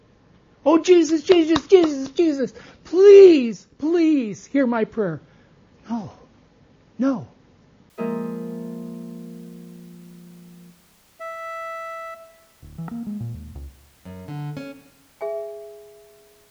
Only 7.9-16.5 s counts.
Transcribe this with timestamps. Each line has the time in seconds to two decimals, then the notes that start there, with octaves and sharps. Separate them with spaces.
7.98 F3 G#3 A#3 A#4 D#5 E5
11.20 E5
12.62 D1
12.78 E3
12.91 A#3
13.06 G#3
13.20 A#2
13.34 D#2
13.55 C#2
14.05 F#2
14.28 D3
14.57 C#4
15.21 G#4 E5 G#5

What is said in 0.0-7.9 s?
Oh, Jesus, Jesus, Jesus, Jesus, please, please hear my prayer. No, no.